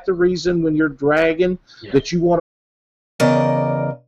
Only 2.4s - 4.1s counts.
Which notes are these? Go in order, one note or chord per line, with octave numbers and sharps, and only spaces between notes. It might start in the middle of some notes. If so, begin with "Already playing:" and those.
E2 C#3 A#4 D5 D#5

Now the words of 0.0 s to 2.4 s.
the reason when you're dragging Yeah. that you want